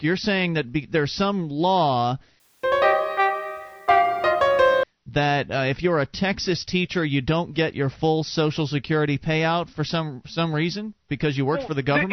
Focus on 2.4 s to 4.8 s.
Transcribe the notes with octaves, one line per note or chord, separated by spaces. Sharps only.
C5
C#5
G4 D#5
G4
G4 F5
F4 D#5
C#5
C5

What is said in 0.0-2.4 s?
You're saying that be, there's some law